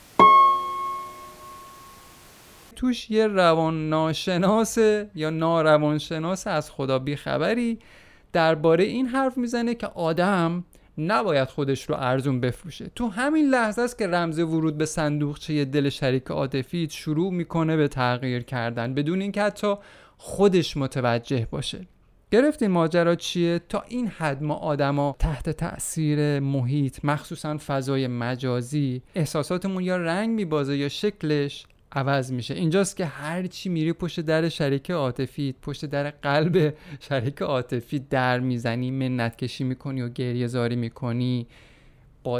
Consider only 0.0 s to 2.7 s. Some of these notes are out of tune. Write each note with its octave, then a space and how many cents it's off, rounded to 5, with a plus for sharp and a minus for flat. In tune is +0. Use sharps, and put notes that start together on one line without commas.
C#6 -30